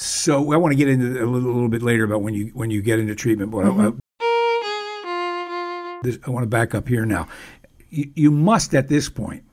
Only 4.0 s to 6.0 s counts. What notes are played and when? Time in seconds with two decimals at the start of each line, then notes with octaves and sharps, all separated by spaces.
4.21 A#4
4.64 G#4
5.06 F4
5.49 F4